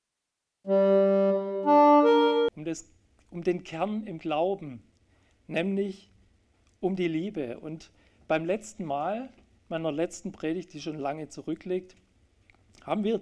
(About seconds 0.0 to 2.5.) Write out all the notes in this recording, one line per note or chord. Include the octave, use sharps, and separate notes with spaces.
G3
D4
A#4